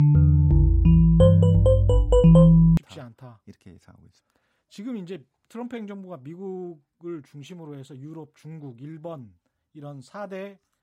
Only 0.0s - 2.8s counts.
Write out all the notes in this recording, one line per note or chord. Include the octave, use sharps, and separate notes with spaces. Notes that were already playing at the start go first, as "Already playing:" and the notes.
Already playing: D3
E2
A1
E3
G2 C5
B4
A1
C5
G1 B4
B4
E3
C5